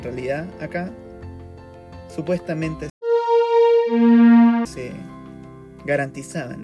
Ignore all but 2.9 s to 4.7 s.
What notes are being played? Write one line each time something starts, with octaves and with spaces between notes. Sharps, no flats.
A#4
A#3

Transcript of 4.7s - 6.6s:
se garantizaban